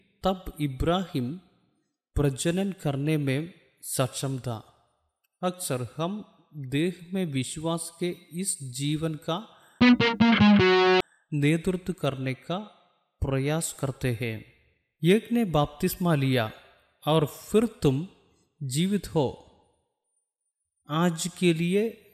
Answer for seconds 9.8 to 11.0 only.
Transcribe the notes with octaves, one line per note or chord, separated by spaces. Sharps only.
B3
A#3
A#3
G#3
F#3